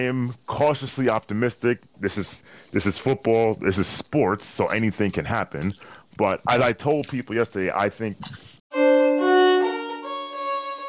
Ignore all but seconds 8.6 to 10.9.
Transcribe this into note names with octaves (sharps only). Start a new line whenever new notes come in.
D4 C5
F#4
A#4
C#5
C#5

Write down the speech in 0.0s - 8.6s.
am cautiously optimistic. This is this is football. This is sports, so anything can happen. But as I told people yesterday, I think